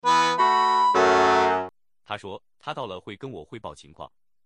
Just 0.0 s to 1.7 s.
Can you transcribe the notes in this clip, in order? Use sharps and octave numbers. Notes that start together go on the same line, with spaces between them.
E3 B3 B4
A3 F#4 B5
F#2 A3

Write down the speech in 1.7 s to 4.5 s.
他说他到了会跟我汇报情况。